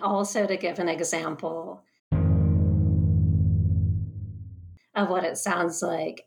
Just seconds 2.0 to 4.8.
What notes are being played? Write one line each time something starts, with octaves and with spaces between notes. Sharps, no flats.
G#1 F2 G#2 D#3